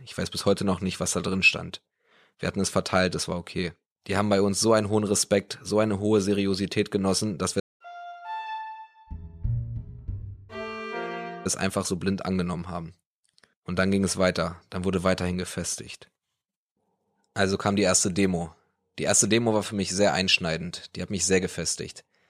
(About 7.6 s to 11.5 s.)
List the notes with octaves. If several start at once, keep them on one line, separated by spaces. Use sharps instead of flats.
F5
A5
E2
A#2
E2
G2
A3 G4
F3 A#3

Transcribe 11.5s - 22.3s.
es einfach so blind angenommen haben. Und dann ging es weiter, dann wurde weiterhin gefestigt. Also kam die erste Demo. Die erste Demo war für mich sehr einschneidend, die hat mich sehr gefestigt.